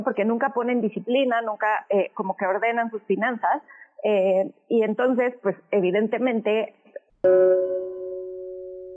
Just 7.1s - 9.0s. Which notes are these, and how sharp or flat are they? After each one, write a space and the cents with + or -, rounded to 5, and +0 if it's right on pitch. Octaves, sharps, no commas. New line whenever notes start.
F#4 +0 C#5 +0